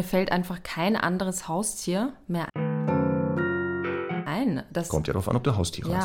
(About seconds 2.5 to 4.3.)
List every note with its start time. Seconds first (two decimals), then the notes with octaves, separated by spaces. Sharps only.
2.56 D#3 A3 B4
2.88 F#2 C#3 B4 C5 A5
3.37 F4 F6 A#6
3.84 G4 A4 B4
4.09 F3 G#3 F#5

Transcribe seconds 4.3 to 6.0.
ein. Das, Kommt ja darauf an, ob du Haustiere hast.